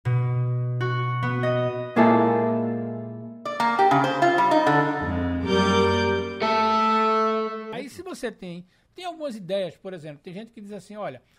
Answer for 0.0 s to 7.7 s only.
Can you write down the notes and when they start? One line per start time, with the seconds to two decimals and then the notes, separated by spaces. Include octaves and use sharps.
0.05 B2
0.81 F#4
1.23 B3
1.43 D#5
1.96 A#2 G#3 A#3 E4 F4 A4
3.45 D5
3.60 A#3
3.79 G4
3.91 C#3
4.04 C5
4.22 F4
4.38 G3
4.51 D#4
4.67 D3
5.00 F2 G#3
5.44 F#2 G3 A#3 A#4 D6 G6
6.42 A3 A4 E5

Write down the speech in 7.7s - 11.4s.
aí se você tem, tem algumas ideias, por exemplo, tem gente que diz assim, olha,